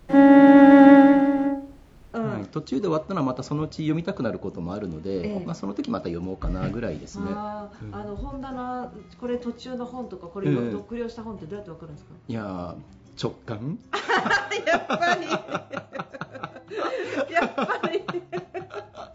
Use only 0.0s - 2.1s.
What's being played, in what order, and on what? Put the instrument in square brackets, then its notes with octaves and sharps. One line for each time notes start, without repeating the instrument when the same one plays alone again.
[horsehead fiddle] C#4 D4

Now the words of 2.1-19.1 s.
うん、はい、途中で終わったのはまたそのうち読みたくなることもあるので、ええ。まあ、その時また読もうかなぐらいですね。あー。うんあの本棚これ途中の本とかこれええ読了した本ってどうやってわかるんですか、いやー直感。やっぱりやっぱり。